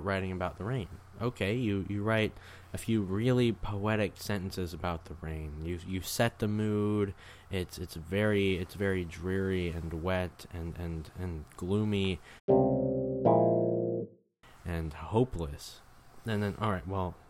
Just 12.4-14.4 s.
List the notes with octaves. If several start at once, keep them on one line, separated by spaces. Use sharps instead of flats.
C#2 C3 G3
A#2 F3 G#3 E4